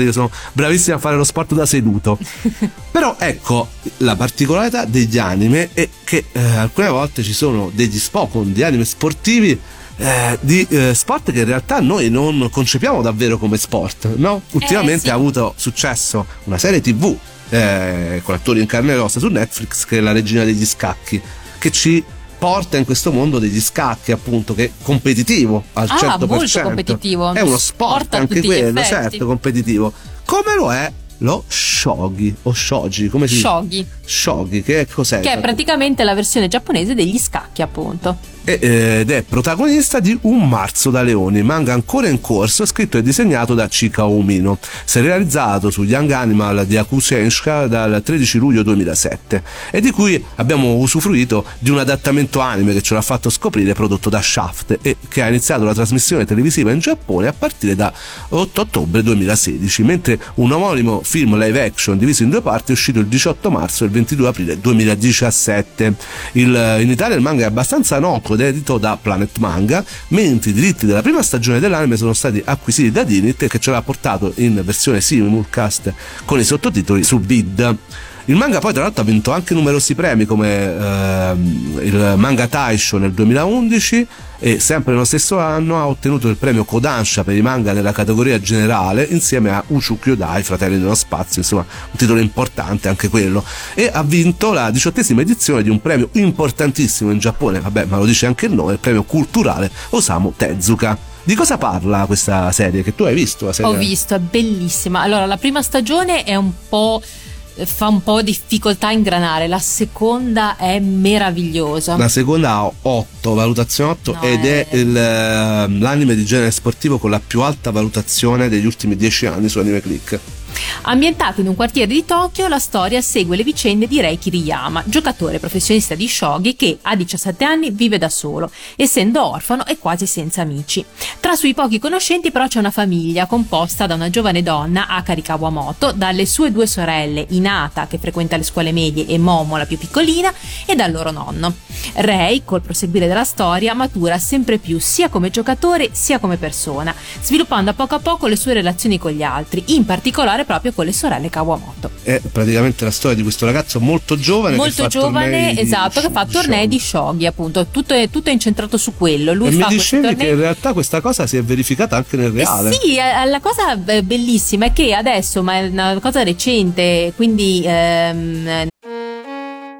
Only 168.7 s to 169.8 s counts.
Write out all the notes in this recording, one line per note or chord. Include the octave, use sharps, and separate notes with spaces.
A#3
C#4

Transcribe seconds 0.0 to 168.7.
Io sono bravissimo a fare lo sport da seduto. Però ecco, la particolarità degli anime è che eh, alcune volte ci sono degli Spokon di anime sportivi. eh, di eh, sport che in realtà noi non concepiamo davvero come sport, no? Ultimamente sì. ha avuto successo una serie tv eh, con attori in carne e ossa su Netflix che è la regina degli scacchi, che ci porta in questo mondo degli scacchi appunto che è competitivo al Ah, 100%. molto competitivo. È uno Sport sport anche quello, certo, competitivo. Come lo è lo shogi o shogi, come si dice? Shogi, Shogi, che cos'è? che è praticamente la versione giapponese degli scacchi, appunto. E- ed è protagonista di Un marzo da leoni, manga ancora in corso, scritto e disegnato da Chika Umino, serializzato su Young Animal di Akusenshka dal 13 luglio 2007 e di cui abbiamo usufruito di un adattamento anime che ce l'ha fatto scoprire prodotto da Shaft e che ha iniziato la trasmissione televisiva in Giappone a partire da 8 ottobre 2016, mentre un omonimo film live action diviso in due parti è uscito il 18 marzo e il 22 aprile 2017. Il- in Italia il manga è abbastanza noto ed edito da Planet Manga, mentre i diritti della prima stagione dell'anime sono stati acquisiti da Dinit che ce l'ha portato in versione simulcast con i sottotitoli su Vid. Il manga poi tra l'altro ha vinto anche numerosi premi come ehm, il Manga Taisho nel 2011 e sempre nello stesso anno ha ottenuto il premio Kodansha per i manga nella categoria generale insieme a Uchu Kyodai, Fratelli dello Spazio, insomma un titolo importante anche quello e ha vinto la diciottesima edizione di un premio importantissimo in Giappone, vabbè ma lo dice anche il nome, il premio culturale Osamu Tezuka. Di cosa parla questa serie che tu hai visto? La serie? Ho visto, è bellissima. Allora, la prima stagione è un po'. Fa un po' difficoltà a ingranare, la seconda è meravigliosa. La seconda ha 8, valutazione 8 No, ed è è- il, ehm, l'anime di genere sportivo con la più alta valutazione degli ultimi 10 anni su Anime Click. Ambientato in un quartiere di Tokyo, la storia segue le vicende di Rei Kiriyama, giocatore professionista di shogi che a 17 anni vive da solo, essendo orfano e quasi senza amici. Tra sui pochi conoscenti però c'è una famiglia composta da una giovane donna, Akari Kawamoto, dalle sue due sorelle, Inata che frequenta le scuole medie e Momo la più piccolina, e dal loro nonno. Rei, col proseguire della storia, matura sempre più sia come giocatore sia come persona, sviluppando a poco a poco le sue relazioni con gli altri, in particolare proprio con le sorelle Kawamoto. È praticamente la storia di questo ragazzo molto giovane. Molto giovane, tornei di- esatto, che fa tornei di shogi, appunto. Tutto è, tutto è incentrato su quello. Lui E mi dicevi tornei. che in realtà questa cosa si è verificata anche nel Eh reale. sì, eh, la cosa bellissima è che adesso, ma è una cosa recente, quindi ehm,